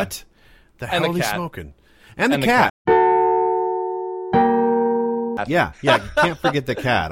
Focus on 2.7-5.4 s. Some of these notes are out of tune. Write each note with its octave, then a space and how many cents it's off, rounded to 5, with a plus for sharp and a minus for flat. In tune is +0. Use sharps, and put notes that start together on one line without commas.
F#4 +0 A4 +35
A#3 +5 G5 +0 A#5 +45